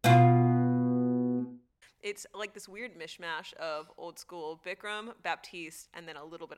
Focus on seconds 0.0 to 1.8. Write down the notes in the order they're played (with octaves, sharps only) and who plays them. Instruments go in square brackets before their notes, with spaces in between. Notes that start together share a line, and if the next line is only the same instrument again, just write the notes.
[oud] B2 F4